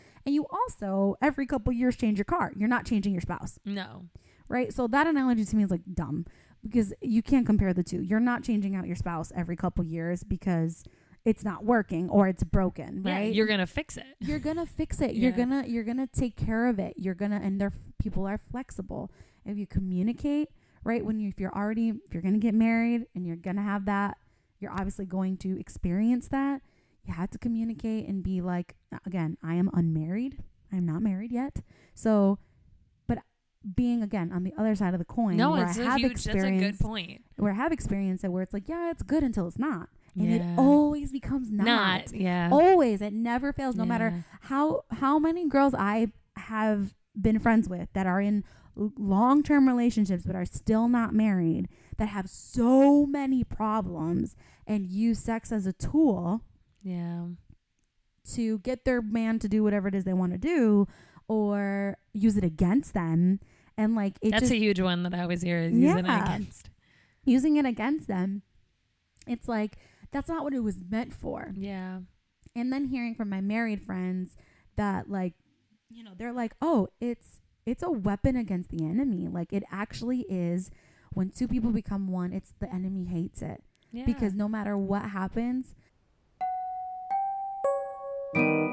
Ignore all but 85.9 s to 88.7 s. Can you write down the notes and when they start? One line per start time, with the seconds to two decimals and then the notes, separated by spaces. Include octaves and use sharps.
86.41 F#5
87.11 G5
87.64 C#5
88.35 D#3 G3 B3 D7 D#7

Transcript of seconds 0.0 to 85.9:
and you also every couple years change your car. You're not changing your spouse. No. right? So that analogy to me is like dumb because you can't compare the two. You're not changing out your spouse every couple years because it's not working or it's broken Yeah, right? you're gonna fix it. you're gonna fix it. You're gonna you're gonna take care of it. You're gonna and they're people are flexible. If you communicate right when you if you're already if you're gonna get married and you're gonna have that you're obviously going to experience that you have to communicate and be like again i am unmarried i'm not married yet so but being again on the other side of the coin No, where it's i a have huge. That's a good point. where i have experienced it where it's like yeah it's good until it's not and Yeah. it always becomes not, Not. Yeah. always it never fails no matter how how many girls I have been friends with that are in long term relationships but are still not married that have so many problems and use sex as a tool Yeah. to get their man to do whatever it is they want to do or use it against them and like it That's just a huge one that I always hear is using it against. using it against them it's like that's not what it was meant for Yeah. and then hearing from my married friends that like you know they're like oh it's it's a weapon against the enemy like it actually is when two people become one it's the enemy hates it Yeah. because no matter what happens